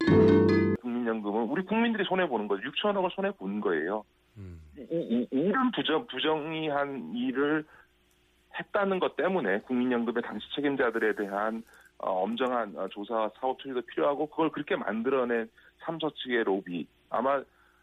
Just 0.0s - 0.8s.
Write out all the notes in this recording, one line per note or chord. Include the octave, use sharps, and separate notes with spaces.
E4
G2 E3 A3 D4 F4
D4 F4
E4 G4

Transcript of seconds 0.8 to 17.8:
국민연금은 우리 국민들이 손해 보는 거죠. 6천억을 손해 본 거예요. 이, 이, 이런 부정 부정의한 일을 했다는 것 때문에 국민연금의 당시 책임자들에 대한 어, 엄정한 어, 조사와 사업 처리도 필요하고 그걸 그렇게 만들어낸 삼서 측의 로비 아마 어,